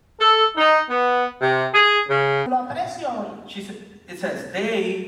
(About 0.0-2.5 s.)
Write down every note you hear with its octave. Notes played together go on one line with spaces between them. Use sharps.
A4
D#4
B3
C3
G#4
C#3